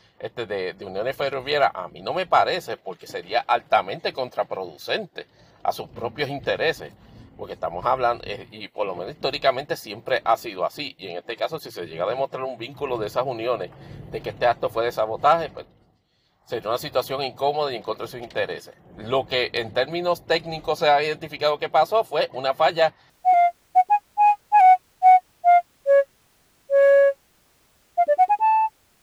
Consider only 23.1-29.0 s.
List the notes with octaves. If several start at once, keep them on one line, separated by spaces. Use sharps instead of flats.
F#5
F5
F#5
G#5
G#5
G#5
F#5
F#5
F5
C#5
C#5
F5
D5
F#5
G#5
A5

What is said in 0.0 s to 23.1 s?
este, de, de uniones ferroviarias, a mí no me parece porque sería altamente contraproducente a sus propios intereses. Porque estamos hablando, eh, y por lo menos históricamente siempre ha sido así. Y en este caso, si se llega a demostrar un vínculo de esas uniones, de que este acto fue de sabotaje, pues sería una situación incómoda y en contra de sus intereses. Lo que en términos técnicos se ha identificado que pasó fue una falla